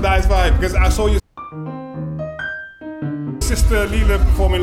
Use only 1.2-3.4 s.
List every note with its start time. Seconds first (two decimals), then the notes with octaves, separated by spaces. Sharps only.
1.37 D6
1.52 D#3
1.66 C4
1.94 D#2
2.19 D#5
2.39 G6
2.81 D#4
3.02 D3
3.27 C3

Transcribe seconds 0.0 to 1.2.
nice vibe because I saw your